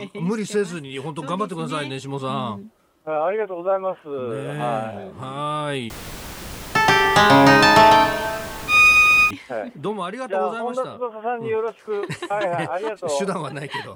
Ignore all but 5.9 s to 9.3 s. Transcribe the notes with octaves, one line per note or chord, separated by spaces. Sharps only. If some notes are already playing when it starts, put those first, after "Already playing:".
A4
G4
G#3
C#3
D#4
A5
A3
G5
D#6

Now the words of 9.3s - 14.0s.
い。はい。どうもありがとうございま本田した。翼さんによろしく。はいはい、ありがとう。手段はないけど。